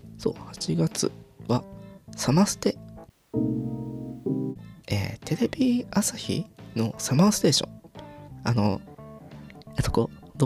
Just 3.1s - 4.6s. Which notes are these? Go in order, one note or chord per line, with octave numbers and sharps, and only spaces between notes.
C2 A#2 A3 D#4
C3 D#3 G3